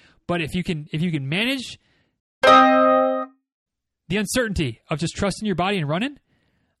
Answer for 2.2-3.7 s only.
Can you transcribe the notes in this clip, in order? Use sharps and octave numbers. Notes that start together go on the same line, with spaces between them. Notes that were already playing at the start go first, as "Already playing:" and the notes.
C4 D#5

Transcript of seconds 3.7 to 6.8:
the uncertainty of just trusting your body and running,